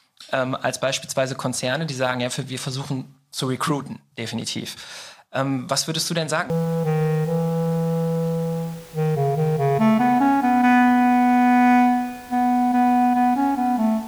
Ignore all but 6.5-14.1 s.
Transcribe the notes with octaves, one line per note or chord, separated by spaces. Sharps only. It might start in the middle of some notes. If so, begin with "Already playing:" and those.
Already playing: E3
D#3
E3
D#3
C#3
D#3
C#3
A3
B3
C#4
B3
B3
B3
B3
B3
C#4
B3
A3